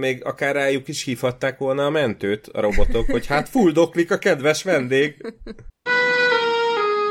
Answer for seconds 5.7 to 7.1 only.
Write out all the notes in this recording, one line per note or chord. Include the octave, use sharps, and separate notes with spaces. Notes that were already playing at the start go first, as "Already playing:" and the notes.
B4
A#4
G#4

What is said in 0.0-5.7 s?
még akár rájuk is hívhatták volna a mentőt a robotok, hogy hát fulldoklik a kedves vendég.